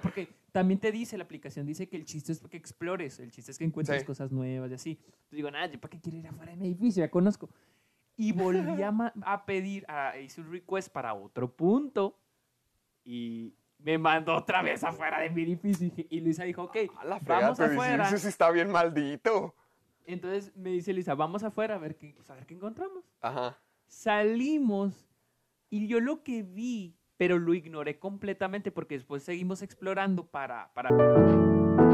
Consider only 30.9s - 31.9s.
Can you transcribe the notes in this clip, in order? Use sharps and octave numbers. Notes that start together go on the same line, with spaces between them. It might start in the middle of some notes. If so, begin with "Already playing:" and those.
Already playing: B2 B3 D4 A4
D5
F#2 E3 A3
E3 B3 A4